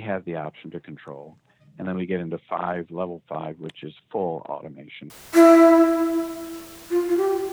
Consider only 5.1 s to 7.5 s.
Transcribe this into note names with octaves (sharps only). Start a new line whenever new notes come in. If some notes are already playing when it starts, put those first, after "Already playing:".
E4
F4
F4
G4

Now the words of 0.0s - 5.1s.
have the option to control. And then we get into five, level five, which is full automation,